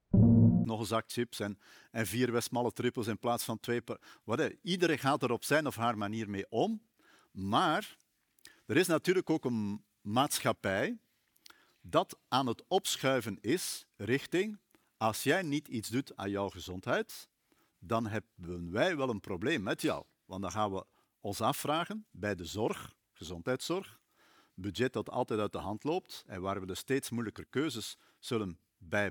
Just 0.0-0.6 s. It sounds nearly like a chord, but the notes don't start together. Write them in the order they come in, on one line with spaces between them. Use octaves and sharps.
G3 A2 F3 A#3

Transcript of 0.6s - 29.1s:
nog een zak chips en, en vier Westmalle trippels in plaats van twee. Wat, iedereen gaat er op zijn of haar manier mee om. Maar er is natuurlijk ook een maatschappij dat aan het opschuiven is richting als jij niet iets doet aan jouw gezondheid, dan hebben wij wel een probleem met jou. Want dan gaan we ons afvragen bij de zorg, gezondheidszorg, budget dat altijd uit de hand loopt en waar we de steeds moeilijker keuzes zullen bij